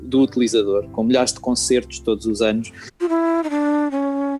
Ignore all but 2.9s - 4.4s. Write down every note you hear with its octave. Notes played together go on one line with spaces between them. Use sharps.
F4
E4
D#4
D4
C#4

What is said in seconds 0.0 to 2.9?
do utilizador, com milhares de concertos todos os anos.